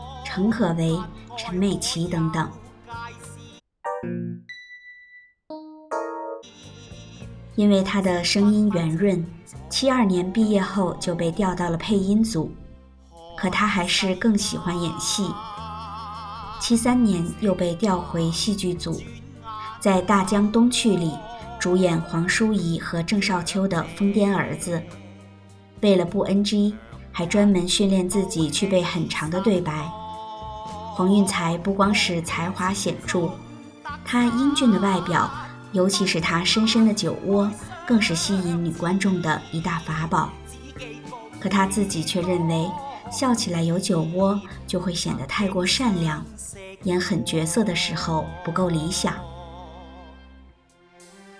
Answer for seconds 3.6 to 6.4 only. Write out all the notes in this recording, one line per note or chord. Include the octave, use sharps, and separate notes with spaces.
B4 D5 G5 A#5
A#2 F3
B6
D#4
E4 A4 A#4 C#5 D#5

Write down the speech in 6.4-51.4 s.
因为他的声音圆润，七二年毕业后就被调到了配音组，可他还是更喜欢演戏。七三年又被调回戏剧组，在《大江东去》里主演黄淑仪和郑少秋的疯癫儿子。为了不 NG，还专门训练自己去背很长的对白。黄运才不光是才华显著，他英俊的外表。尤其是他深深的酒窝，更是吸引女观众的一大法宝。可他自己却认为，笑起来有酒窝就会显得太过善良，演狠角色的时候不够理想。